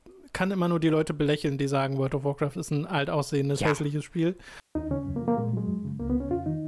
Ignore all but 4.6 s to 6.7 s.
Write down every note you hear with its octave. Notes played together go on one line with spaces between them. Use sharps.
D#2 D#4
C#3 C#4
F#2
A#3
F3
A#3
A#2 G#3
F#3 G#3
F#2
C#3
C#2 A#3
B3
C#3
C#4
F2 F4
D#3 D#4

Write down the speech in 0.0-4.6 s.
kann immer nur die Leute belächeln, die sagen, World of Warcraft ist ein alt aussehendes, Ja. hässliches Spiel,